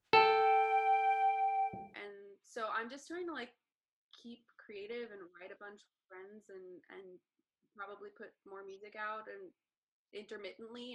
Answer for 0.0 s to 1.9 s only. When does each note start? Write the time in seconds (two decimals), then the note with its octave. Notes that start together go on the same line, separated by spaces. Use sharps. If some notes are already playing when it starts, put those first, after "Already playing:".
0.13 A4 G5